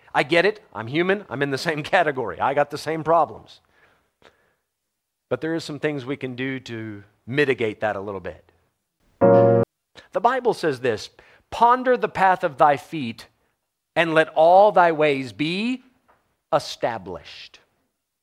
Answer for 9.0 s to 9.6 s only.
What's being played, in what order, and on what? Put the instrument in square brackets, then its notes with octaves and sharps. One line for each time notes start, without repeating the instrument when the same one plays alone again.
[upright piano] A#2 F#3 A#3 C#4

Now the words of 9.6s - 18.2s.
The Bible says this Ponder the path of thy feet, and let all thy ways be established.